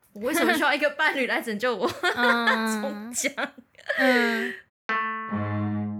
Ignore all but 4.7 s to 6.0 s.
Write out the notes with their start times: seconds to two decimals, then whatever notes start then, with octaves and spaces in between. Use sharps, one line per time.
4.89 A3
5.29 G#2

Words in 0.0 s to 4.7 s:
我为什么需要一个伴侣来拯救我？嗯，中奖。嗯。